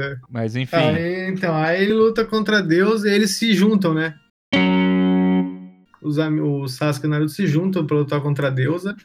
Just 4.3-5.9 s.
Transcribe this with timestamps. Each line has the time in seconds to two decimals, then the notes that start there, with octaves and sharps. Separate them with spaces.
4.53 F#3 C#4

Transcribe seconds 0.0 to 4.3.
é. Mas enfim. Aí, então, aí ele luta contra Deus e eles se juntam, né?